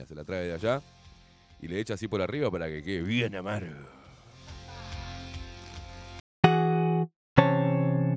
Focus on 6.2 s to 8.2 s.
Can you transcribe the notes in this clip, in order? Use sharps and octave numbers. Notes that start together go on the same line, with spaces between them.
E3 F#4 G#4 F#5
C3 E3 C#4 C5 C#5 A5